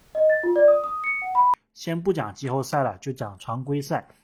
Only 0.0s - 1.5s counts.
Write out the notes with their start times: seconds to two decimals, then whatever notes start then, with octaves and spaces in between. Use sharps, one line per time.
0.15 D#5
0.30 A6
0.43 F4
0.56 D5
0.68 D#6
0.84 D#6
1.04 C#7
1.22 F#5
1.35 B5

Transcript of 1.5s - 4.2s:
先不讲季后赛了，就讲常规赛。